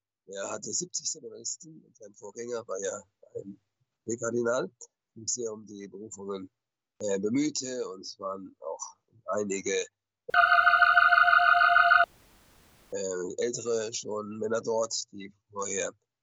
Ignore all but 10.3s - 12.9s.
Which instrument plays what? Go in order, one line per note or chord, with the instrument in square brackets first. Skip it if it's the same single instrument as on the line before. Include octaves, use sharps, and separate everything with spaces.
[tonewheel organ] F5 D#6 F6 F#6